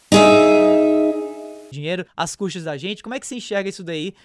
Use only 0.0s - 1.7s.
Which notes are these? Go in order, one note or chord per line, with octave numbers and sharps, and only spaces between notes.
D#4 G#4 E5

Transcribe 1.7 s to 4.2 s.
dinheiro às custas da gente? Como é que você enxerga isso daí